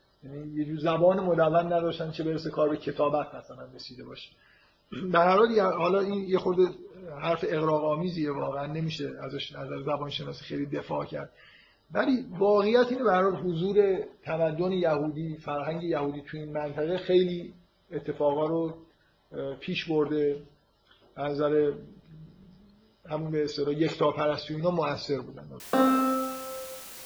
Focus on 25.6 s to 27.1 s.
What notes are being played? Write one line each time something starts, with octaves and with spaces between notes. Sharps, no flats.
C4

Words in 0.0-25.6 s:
یعنی یه جور زبان مدون نداشتن چه برسه کار به کتابت مثلا رسیده باشه. در حال حالا این یه خورده حرف اقراق آمیزیه واقعا نمیشه ازش از زبان شناسی خیلی دفاع کرد. ولی واقعیت اینه برای حضور تمدن یهودی فرهنگ یهودی تو این منطقه خیلی اتفاقا رو پیش برده. از نظر همون به اصطلاح یک تا پرستی اینا موثر بودن.